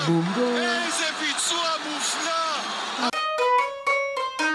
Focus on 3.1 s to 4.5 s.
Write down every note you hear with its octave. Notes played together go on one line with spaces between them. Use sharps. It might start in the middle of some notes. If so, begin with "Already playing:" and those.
D#5
B4
C#5
C#5
C5
D#4